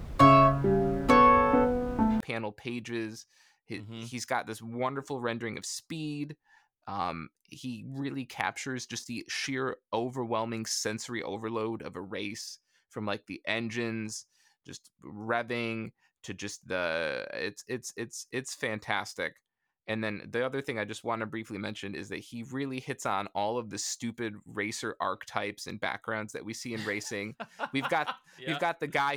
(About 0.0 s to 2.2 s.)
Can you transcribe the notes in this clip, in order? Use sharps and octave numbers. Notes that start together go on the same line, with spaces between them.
C#3 C#5 E5
G3
B3 A4 C#5
B3
A3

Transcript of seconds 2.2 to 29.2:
panel pages. He, Mhm. He's got this wonderful rendering of speed. Um, he really captures just the sheer overwhelming sensory overload of a race from like the engines just revving to just the it's it's it's it's fantastic. And then the other thing I just want to briefly mention is that he really hits on all of the stupid racer archetypes and backgrounds that we see in racing. We've got Yeah. We've got the guy